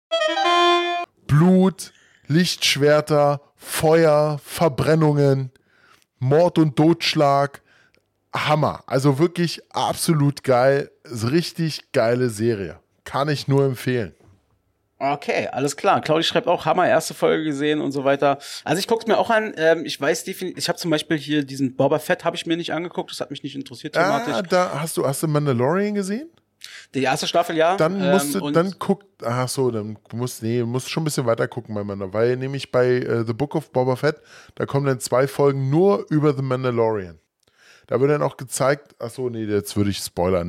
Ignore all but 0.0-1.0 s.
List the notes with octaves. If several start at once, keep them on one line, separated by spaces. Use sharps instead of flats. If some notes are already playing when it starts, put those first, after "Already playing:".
E5
D#5
E4
G5
F4